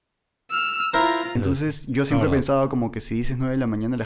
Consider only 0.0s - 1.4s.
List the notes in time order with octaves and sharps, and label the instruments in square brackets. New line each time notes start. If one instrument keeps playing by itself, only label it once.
[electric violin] E6 F6
[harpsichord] E4 A#4 C5 [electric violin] F4 A#5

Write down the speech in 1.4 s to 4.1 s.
es- Entonces, yo siempre he pensado como que si dices 9 de la mañana, la